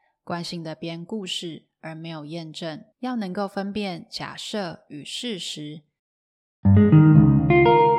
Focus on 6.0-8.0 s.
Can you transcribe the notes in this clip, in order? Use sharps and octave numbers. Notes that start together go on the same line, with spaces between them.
G2
G#3
D#3
C#2
F4
A#4